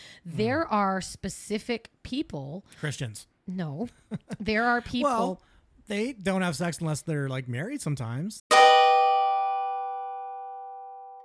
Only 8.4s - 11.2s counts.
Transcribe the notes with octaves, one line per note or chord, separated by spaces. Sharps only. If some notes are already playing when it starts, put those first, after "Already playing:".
G4 B4 D#5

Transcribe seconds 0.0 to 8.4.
Mm. There are specific people Christians. No. There are people well, they don't have sex unless they're like married sometimes.